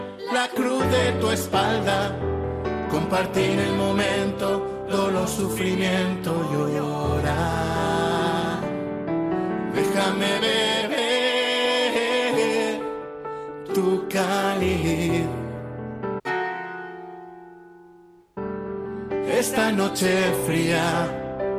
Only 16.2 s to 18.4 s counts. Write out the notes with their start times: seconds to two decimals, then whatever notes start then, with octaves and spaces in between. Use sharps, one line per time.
16.25 F3 G#3 F#4 A4 A#4